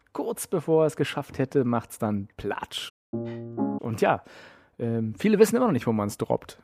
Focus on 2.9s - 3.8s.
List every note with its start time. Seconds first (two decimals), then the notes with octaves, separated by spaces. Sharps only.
3.13 A#2
3.57 G#3 C#4 F4